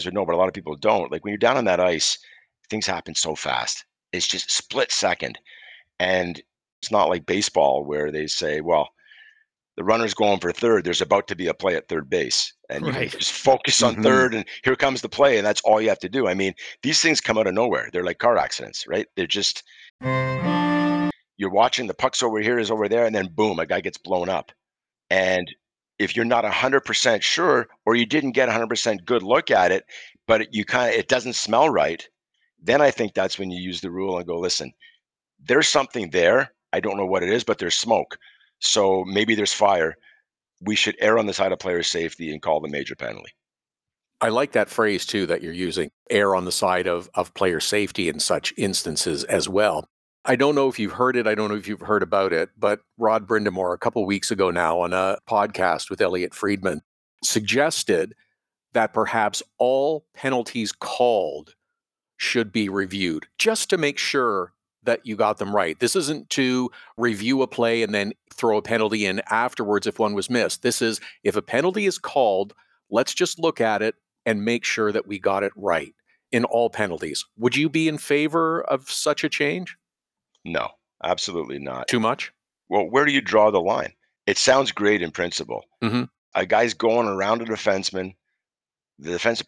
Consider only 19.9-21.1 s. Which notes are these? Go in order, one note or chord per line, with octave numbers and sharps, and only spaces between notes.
C3 C5
F3 D4